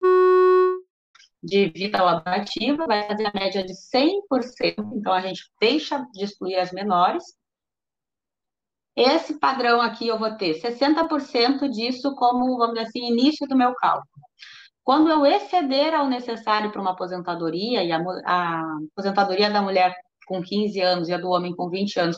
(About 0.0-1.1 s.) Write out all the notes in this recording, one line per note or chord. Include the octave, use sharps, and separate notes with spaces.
F#4